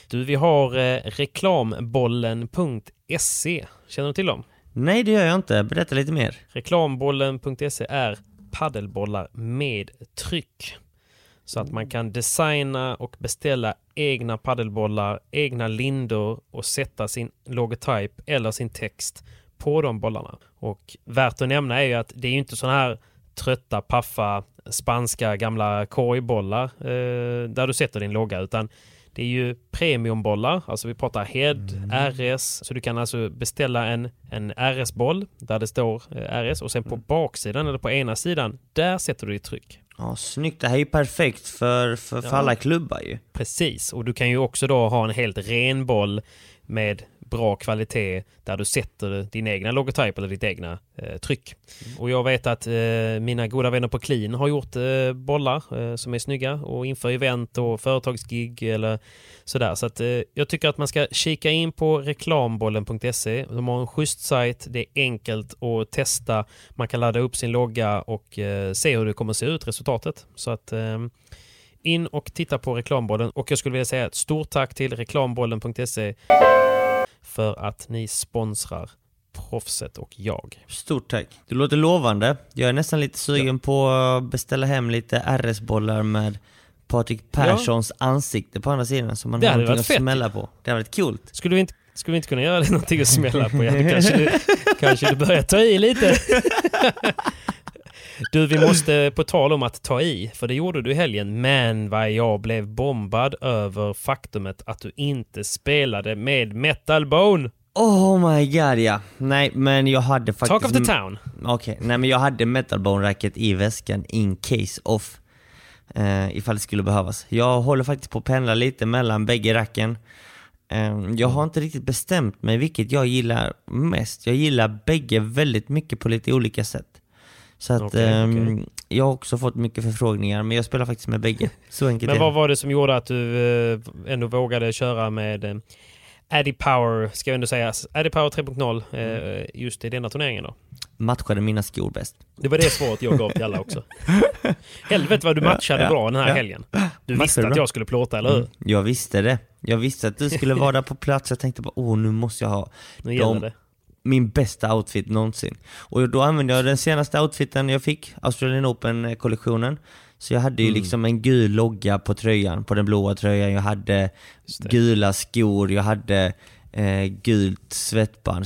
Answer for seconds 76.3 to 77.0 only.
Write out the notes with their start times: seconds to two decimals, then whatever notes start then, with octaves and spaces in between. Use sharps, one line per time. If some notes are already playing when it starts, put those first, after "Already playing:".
Already playing: D5 E5 F#5
76.41 C5 E5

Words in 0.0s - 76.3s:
Du, vi har eh, reklambollen.se. Känner du till dem? Nej, det gör jag inte. Berätta lite mer. Reklambollen.se är paddelbollar med tryck. Så att man kan designa och beställa egna paddelbollar, egna lindor och sätta sin logotyp eller sin text på de bollarna. Och värt att nämna är ju att det är ju inte sådana här trötta, paffa, spanska gamla korgbollar eh, där du sätter din logga utan det är ju premiumbollar, alltså vi pratar head, RS, så du kan alltså beställa en, en RS-boll där det står eh, RS och sen på baksidan eller på ena sidan, där sätter du ditt tryck. Ja, snyggt. Det här är ju perfekt för, för, för Ja. alla klubbar ju. Precis, och du kan ju också då ha en helt ren boll med bra kvalitet där du sätter din egna logotyp eller ditt egna eh, tryck. Och jag vet att eh, mina goda vänner på Clean har gjort eh, bollar eh, som är snygga och inför event och företagsgig eller sådär. Så att eh, jag tycker att man ska kika in på reklambollen.se. De har en schysst sajt, det är enkelt att testa, man kan ladda upp sin logga och eh, se hur det kommer se ut, resultatet. Så att eh, in och titta på reklambollen och jag skulle vilja säga ett stort tack till reklambollen.se